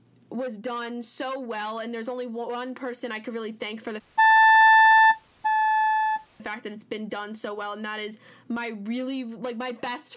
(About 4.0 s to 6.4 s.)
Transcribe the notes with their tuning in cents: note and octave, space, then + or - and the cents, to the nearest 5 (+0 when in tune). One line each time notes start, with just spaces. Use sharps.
A5 +10
A5 -25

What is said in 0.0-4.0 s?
was done so well and there's only one person I could really thank for the